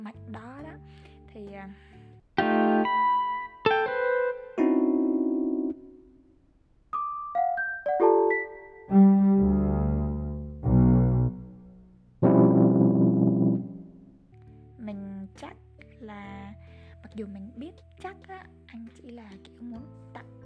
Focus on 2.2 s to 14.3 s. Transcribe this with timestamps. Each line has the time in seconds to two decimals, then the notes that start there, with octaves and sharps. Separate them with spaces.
2.38 A3 D#4 F4 G4
2.85 B5
3.66 A4 G5
3.86 B4 C5
4.58 C4 C#4 D#4 E4 F#4
6.93 D6 D#6
7.35 F5 F#5
7.57 G6
7.86 D5 F#5
8.00 F4 G4 A4 D5 A5 A#5
8.31 B6
8.91 G3
9.39 D2
10.63 B1
12.22 B2 F3 G3 C4 C#4 E4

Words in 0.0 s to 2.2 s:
mạch đó đó, thì à,